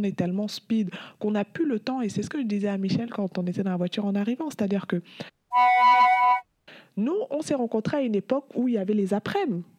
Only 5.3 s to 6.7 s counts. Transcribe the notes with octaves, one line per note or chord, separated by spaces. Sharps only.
F#5 B5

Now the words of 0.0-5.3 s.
est tellement speed qu'on n'a plus le temps. Et c'est ce que je disais à Michel quand on était dans la voiture en C'est-à-dire que